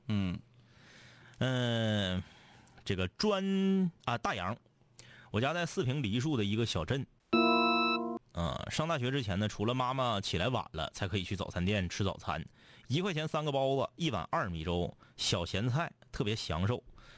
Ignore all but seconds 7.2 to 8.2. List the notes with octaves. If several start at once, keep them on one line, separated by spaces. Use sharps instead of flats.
A#3 E4 F4 E6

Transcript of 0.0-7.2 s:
嗯嗯、这个专啊大洋，我家在四平梨树的一个小镇。